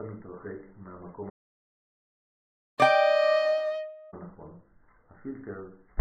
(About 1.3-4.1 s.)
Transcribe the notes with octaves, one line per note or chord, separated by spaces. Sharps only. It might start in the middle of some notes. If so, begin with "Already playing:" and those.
D5 D#5 G5